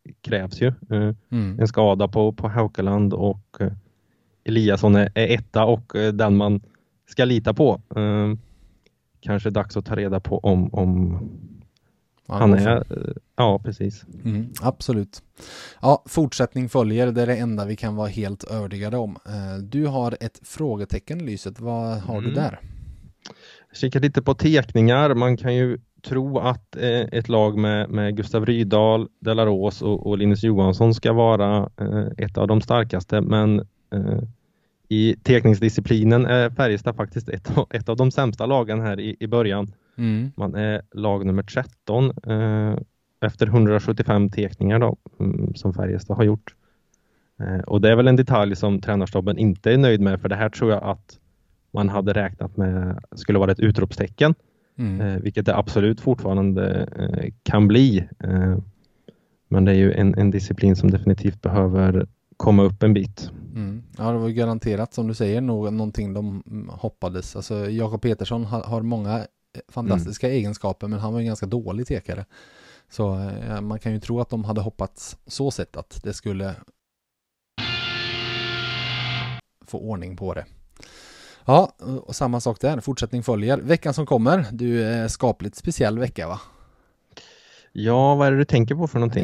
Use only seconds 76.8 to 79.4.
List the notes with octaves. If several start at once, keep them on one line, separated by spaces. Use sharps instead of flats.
B1 F4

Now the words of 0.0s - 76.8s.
krävs ju. Uh, mm. En skada på, på Haukeland och uh, Eliasson är, är etta och uh, den man ska lita på. kanske dags att ta reda på om, om han är... Ja, precis. Mm, absolut. Ja, fortsättning följer. Det är det enda vi kan vara helt övertygade om. Du har ett frågetecken, Lyset. Vad har mm. du där? Kika lite på teckningar. Man kan ju tro att eh, ett lag med, med Gustav Rydahl, Delaros och, och Linus Johansson ska vara eh, ett av de starkaste men eh, i teckningsdisciplinen är Färjestad faktiskt ett, ett av de sämsta lagen här i, i början. Mm. Man är lag nummer 13 eh, efter 175 teckningar då, mm, som Färjestad har gjort. Eh, och det är väl en detalj som tränarstaben inte är nöjd med för det här tror jag att man hade räknat med skulle vara ett utropstecken. Mm. Eh, vilket det absolut fortfarande eh, kan bli. Eh, men det är ju en, en, disciplin som definitivt behöver komma upp en bit. Mm. Ja, det var ju garanterat som du säger nog någonting de hoppades. Alltså Jakob Petersson har, har många fantastiska mm. egenskaper men han var en ganska dålig tekare. Så man kan ju tro att de hade hoppats så sett att det skulle